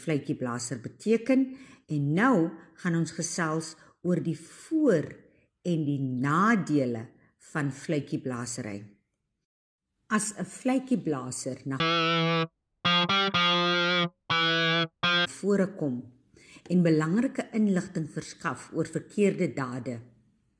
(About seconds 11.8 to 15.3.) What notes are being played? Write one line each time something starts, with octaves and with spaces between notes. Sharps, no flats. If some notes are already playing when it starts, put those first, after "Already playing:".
Already playing: E3
F3
G3
F3
E3
F3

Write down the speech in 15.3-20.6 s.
vore kom en belangrike inligting verskaf oor verkeerde dade